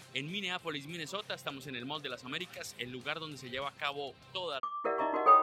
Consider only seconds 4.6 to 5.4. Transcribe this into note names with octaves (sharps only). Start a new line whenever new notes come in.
D6
E4 G4 A#4 D5 E5 F#5
D#4 D#5 E5 A#5 C#6
D#4 F#4 A#4 D#5 F#5
A4 C#5 G5 B5 D#6